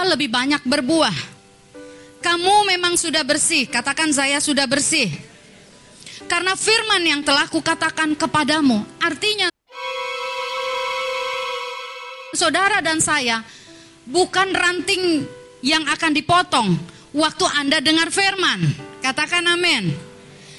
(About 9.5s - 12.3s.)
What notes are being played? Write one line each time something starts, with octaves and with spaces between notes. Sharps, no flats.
B4 C5 C#6 E6